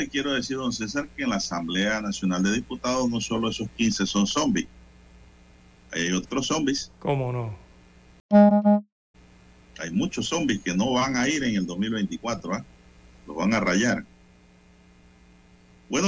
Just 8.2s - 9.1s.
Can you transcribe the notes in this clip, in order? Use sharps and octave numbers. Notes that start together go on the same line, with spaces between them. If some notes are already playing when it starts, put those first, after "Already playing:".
G#3
G#3
G#3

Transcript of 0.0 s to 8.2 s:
le quiero decir, don César, que en la Asamblea Nacional de Diputados no solo esos 15 son zombies, hay otros zombies. ¿Cómo no?